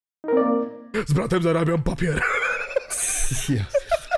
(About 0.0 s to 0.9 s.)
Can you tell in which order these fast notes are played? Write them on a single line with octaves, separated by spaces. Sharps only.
D#4 A#4 C4 D5 A#3